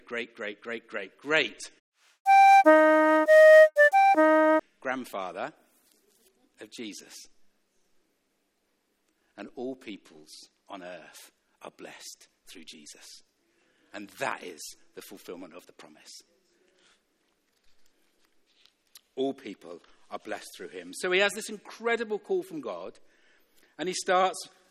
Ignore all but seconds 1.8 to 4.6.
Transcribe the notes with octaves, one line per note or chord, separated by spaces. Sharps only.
G5
D#4
D#5
D5
G5
D#4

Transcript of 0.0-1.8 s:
great, great, great, great, great